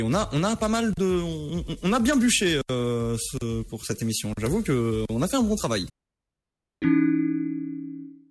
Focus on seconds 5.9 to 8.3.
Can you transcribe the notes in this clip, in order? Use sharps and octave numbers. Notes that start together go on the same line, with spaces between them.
E3 C#4 D#4 E4